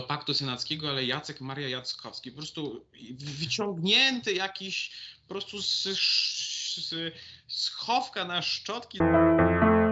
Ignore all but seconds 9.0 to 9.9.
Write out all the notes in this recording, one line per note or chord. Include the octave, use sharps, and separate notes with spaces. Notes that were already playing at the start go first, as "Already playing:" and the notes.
Already playing: F2 E3
E4
F2
A3